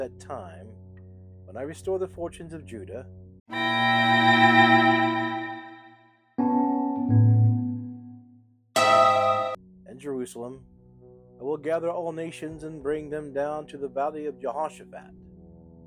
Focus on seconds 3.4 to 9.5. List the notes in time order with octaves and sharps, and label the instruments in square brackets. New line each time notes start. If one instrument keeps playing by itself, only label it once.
[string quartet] A#2 E4 G5 A#6
[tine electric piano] B3 C#4 A5
A2 B3
[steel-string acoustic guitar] G#2 G5 [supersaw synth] E5 [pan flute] D#6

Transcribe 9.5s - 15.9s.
and Jerusalem, I will gather all nations and bring them down to the valley of Jehoshaphat.